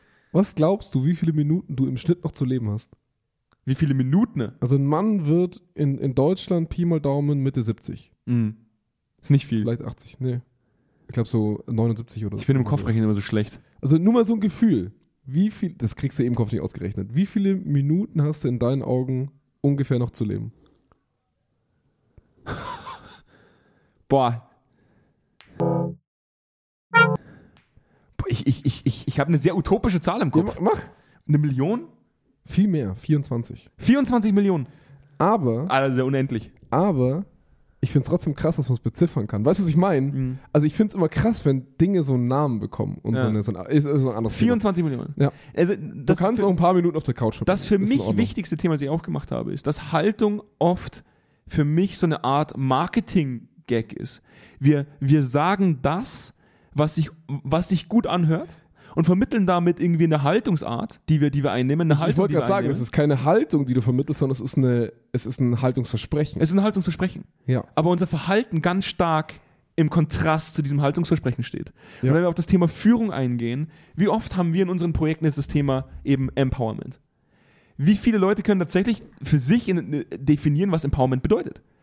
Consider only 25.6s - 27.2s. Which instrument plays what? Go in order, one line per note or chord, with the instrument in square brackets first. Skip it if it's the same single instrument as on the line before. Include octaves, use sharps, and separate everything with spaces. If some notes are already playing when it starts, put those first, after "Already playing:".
Already playing: [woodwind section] E2 C#3 F3
D3 F3 A#4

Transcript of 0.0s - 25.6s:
Was glaubst du, wie viele Minuten du im Schnitt noch zu leben hast? Wie viele Minuten? Also ein Mann wird in, in Deutschland Pi mal Daumen Mitte 70. Mhm. Ist nicht viel. Vielleicht 80. Nee. Ich glaube so 79 oder so. Ich bin im Kopfrechnen immer so schlecht. Also nur mal so ein Gefühl. Wie viel, das kriegst du eben im Kopf nicht ausgerechnet. Wie viele Minuten hast du in deinen Augen ungefähr noch zu leben? Boah.